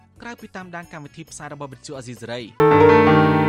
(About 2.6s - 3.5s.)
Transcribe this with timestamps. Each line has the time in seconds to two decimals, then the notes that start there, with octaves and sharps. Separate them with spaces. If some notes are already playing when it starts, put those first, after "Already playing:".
Already playing: D#3 A4
2.71 G2
2.80 A#4
2.89 A3
3.07 D#3 G4